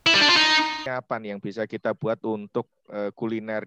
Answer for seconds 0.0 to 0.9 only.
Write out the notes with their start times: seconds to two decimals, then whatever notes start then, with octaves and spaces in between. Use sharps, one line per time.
0.07 E4
0.14 G3
0.21 D4
0.29 F4
0.36 D#4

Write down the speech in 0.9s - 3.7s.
apa nih yang bisa kita buat untuk uh, kuliner